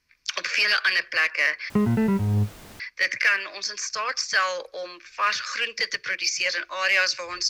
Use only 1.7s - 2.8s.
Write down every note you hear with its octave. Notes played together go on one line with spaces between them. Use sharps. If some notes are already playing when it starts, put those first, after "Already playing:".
G#3
A#2
A3
G3
G#2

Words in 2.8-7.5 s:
Dit kan ons in staat stel om vars groente te produseer in areas waar ons